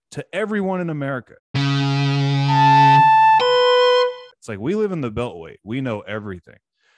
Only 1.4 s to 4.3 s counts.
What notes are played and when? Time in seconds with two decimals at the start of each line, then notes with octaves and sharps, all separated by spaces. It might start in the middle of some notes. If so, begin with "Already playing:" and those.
1.56 C#3
2.50 A5
3.41 B4 C6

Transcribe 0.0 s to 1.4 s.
to everyone in America.